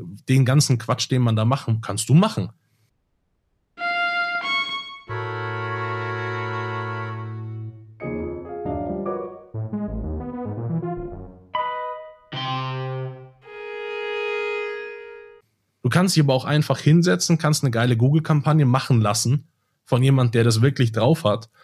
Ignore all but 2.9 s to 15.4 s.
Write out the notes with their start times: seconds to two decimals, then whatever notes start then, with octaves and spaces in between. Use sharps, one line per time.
3.80 F5
4.43 C#6
5.09 A2 A3 F#4 A#4 C#5 B5
8.00 D#2 C#3 F3 G#4 D#5 C#7
8.20 F2
8.45 G#4 F5
8.65 D1 F#2 F#3 D4 D#5 F5
8.87 F3 G3
9.06 F#4 A#4 B4 C#5 D#5 D6
9.54 A2
9.73 G#3
9.88 A1
10.03 D#2
10.20 B3
10.33 B3
10.46 G#2
10.57 A#2
10.69 E3
10.82 F4
10.97 D1
11.11 F#2
11.55 B4 D#5 B5
12.34 C3 C6
13.45 G#4 A#4